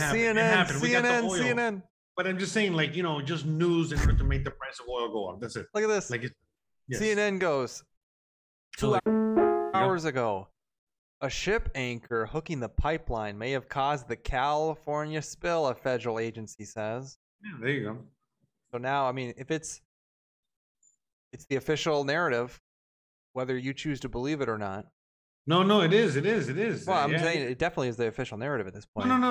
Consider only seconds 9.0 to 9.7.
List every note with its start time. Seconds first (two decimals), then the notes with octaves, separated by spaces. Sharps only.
9.06 A3
9.36 F4 G#4